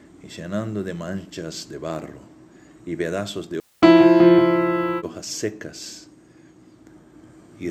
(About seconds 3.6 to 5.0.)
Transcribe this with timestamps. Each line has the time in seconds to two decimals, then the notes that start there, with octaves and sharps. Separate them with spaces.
3.82 F3 E4
4.00 F3
4.20 F3
4.38 F3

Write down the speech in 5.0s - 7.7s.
hojas secas y